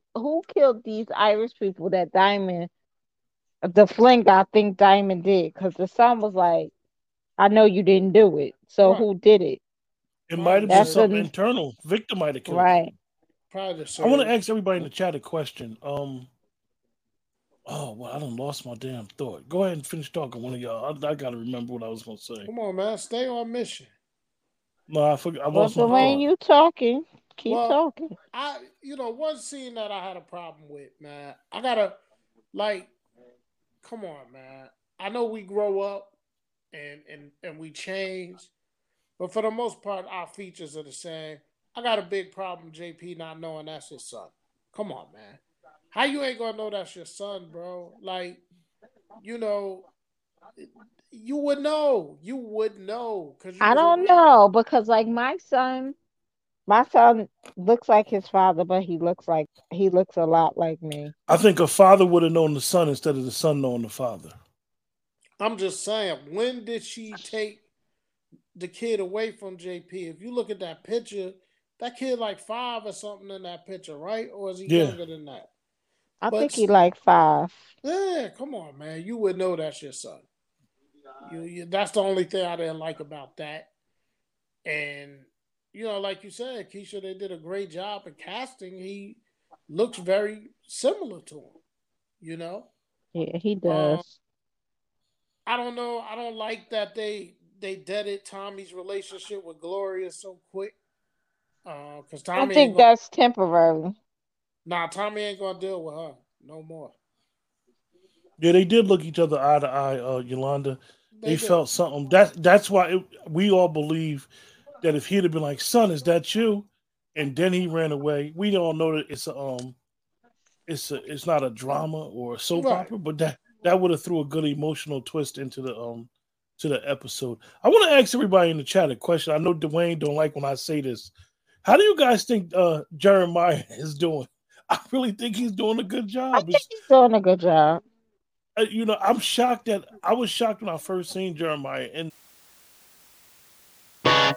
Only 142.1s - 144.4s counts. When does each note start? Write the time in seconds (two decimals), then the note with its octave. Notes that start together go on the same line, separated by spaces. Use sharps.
144.06 C#3 D4 B4 D#5 C#6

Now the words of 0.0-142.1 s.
Who killed these Irish people that Diamond the fling I think Diamond did because the son was like, I know you didn't do it. So right. who did it? It might have been something internal. Victor might have killed right. Him. Probably I want to ask everybody in the chat a question. Um Oh well, I don't lost my damn thought. Go ahead and finish talking, one of y'all. I, I got to remember what I was going to say. Come on, man, stay on mission. No, I forgot. I lost well, the way you talking, keep well, talking. I, you know, one scene that I had a problem with, man. I gotta, like, come on, man. I know we grow up, and and and we change, but for the most part, our features are the same. I got a big problem, JP, not knowing that's his son. Come on, man. How you ain't gonna know that's your son, bro? Like, you know, you would know. You would know. Cause I don't know because, like, my son, my son looks like his father, but he looks like he looks a lot like me. I think a father would have known the son instead of the son knowing the father. I'm just saying, when did she take the kid away from JP? If you look at that picture, that kid like five or something in that picture, right? Or is he yeah. younger than that? I but, think he like five. Yeah, come on, man. You would know that's your son. You, you, that's the only thing I didn't like about that. And you know, like you said, Keisha, they did a great job in casting. He looks very similar to him. You know. Yeah, he um, does. Um, I don't know. I don't like that they they deaded Tommy's relationship with Gloria so quick. Because uh, Tommy, I think that's temporary. Nah, Tommy ain't gonna deal with her no more. Yeah, they did look each other eye to eye, uh, Yolanda. They, they felt something. That that's why it, we all believe that if he'd have been like, "Son, is that you?" and then he ran away, we all know that it's a um, it's a it's not a drama or a soap right. opera, but that that would have threw a good emotional twist into the um to the episode. I want to ask everybody in the chat a question. I know Dwayne don't like when I say this. How do you guys think uh Jeremiah is doing? I really think he's doing a good job. I think he's doing a good job. Uh, you know, I'm shocked that I was shocked when I first seen Jeremiah in